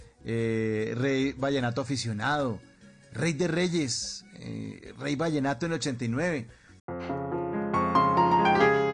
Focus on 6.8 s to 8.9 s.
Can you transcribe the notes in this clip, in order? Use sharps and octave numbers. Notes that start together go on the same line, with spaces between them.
F2
C#3
F3
G#3
F2 C#6
C#3 C6
F3 A#5
A#5
G#3
G5
G4
C#3 G#4